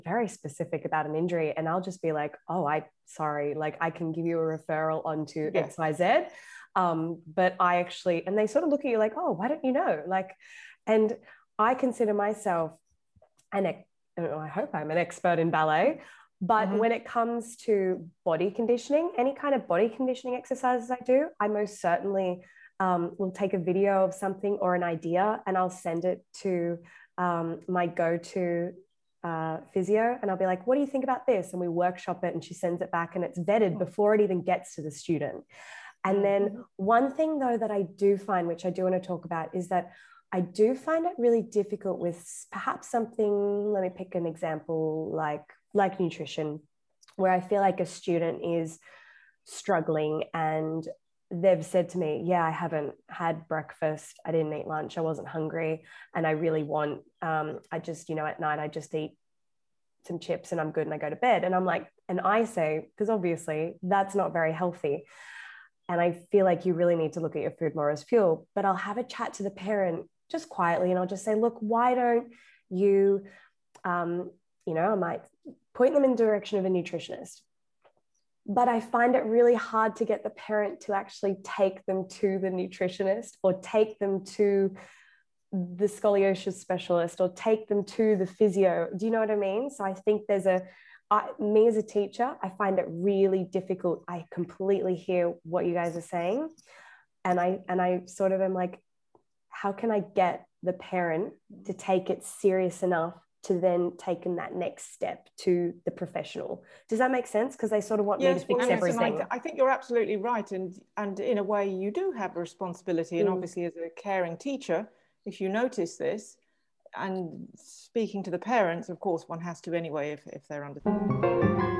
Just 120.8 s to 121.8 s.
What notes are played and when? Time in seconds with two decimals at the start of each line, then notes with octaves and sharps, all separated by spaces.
120.85 F#3 G#3 G4
121.09 C3 C#6
121.23 F4 A#4 C5 C#5
121.42 D#2 G#2 F#3 G4 D6 A6
121.56 F4 F#4 B5 C6 G#6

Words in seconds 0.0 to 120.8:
very specific about an injury. And I'll just be like, oh, I sorry, like I can give you a referral onto yes. XYZ. Um, but I actually, and they sort of look at you like, oh, why don't you know? Like, and I consider myself an I hope I'm an expert in ballet. But mm-hmm. when it comes to body conditioning, any kind of body conditioning exercises I do, I most certainly um, will take a video of something or an idea and I'll send it to um, my go to uh, physio and I'll be like, what do you think about this? And we workshop it and she sends it back and it's vetted mm-hmm. before it even gets to the student. And then mm-hmm. one thing though that I do find, which I do want to talk about, is that I do find it really difficult with perhaps something, let me pick an example like like nutrition, where I feel like a student is struggling and they've said to me, Yeah, I haven't had breakfast. I didn't eat lunch. I wasn't hungry. And I really want, um, I just, you know, at night, I just eat some chips and I'm good and I go to bed. And I'm like, And I say, because obviously that's not very healthy. And I feel like you really need to look at your food more as fuel. But I'll have a chat to the parent just quietly and I'll just say, look, why don't you, um, you know, I might point them in the direction of a nutritionist. But I find it really hard to get the parent to actually take them to the nutritionist or take them to the scoliosis specialist or take them to the physio. Do you know what I mean? So I think there's a, I, me as a teacher, I find it really difficult. I completely hear what you guys are saying. And I, and I sort of am like, how can I get the parent to take it serious enough to then take in that next step to the professional. Does that make sense? Because they sort of want yes, me to fix well, everything. I, I, think you're absolutely right, and and in a way, you do have a responsibility. And mm. obviously, as a caring teacher, if you notice this, and speaking to the parents, of course, one has to anyway if if they're under